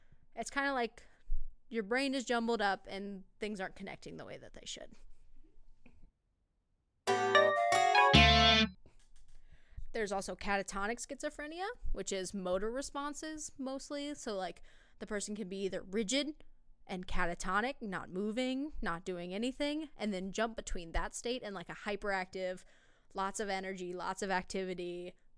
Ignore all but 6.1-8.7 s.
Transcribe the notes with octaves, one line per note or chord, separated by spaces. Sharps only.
A2 B3 G4 F#5
D5 D#5 A#6
F5
F#4 G#4
C#5 G#5 B5
D2 A3 C4 F5